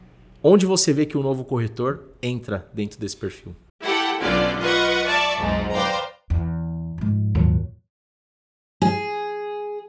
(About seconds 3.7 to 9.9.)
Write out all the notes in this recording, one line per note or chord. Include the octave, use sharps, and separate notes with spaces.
E4 G4 A4 F#5 G5
B1 D3 B3 C#4 F4 D5
F4 B4 D#5 F#5 C#6
D5 E5 A5 C#6
B1 F2 G#2
B4 C5 D5 F5 G5 A#5
E2
G#2 F3
D#2 A#2 F#3
G#4